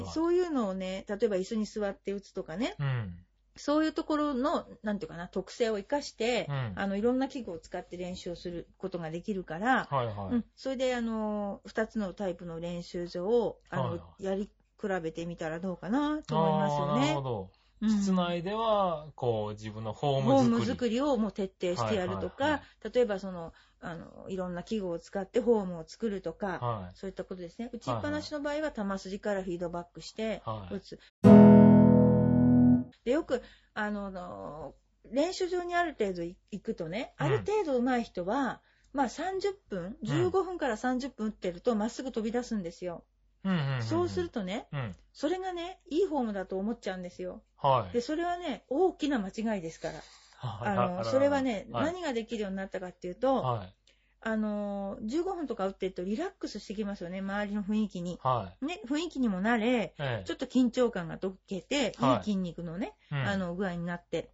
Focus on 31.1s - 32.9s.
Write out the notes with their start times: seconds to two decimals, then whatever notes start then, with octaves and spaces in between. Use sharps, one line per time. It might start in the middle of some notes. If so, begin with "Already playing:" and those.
31.24 E2 B2 G#3 B3